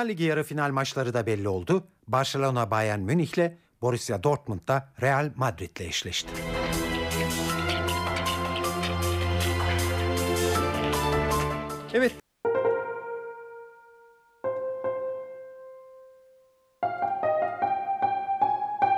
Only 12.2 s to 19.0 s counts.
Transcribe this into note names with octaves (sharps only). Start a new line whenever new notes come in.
A#4
C5
A#4
C5
C5
F5
G5
D#5
F5
G5
G5
G#5
G5